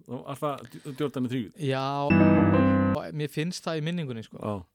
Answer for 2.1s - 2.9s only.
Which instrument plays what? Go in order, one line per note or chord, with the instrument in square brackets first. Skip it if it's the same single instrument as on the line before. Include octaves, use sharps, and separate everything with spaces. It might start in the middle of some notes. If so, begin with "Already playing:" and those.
Already playing: [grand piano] G2 E3 B3 D#4 E7
D#4
G2
C4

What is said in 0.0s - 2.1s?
Var það Jordan í þrývið? Já,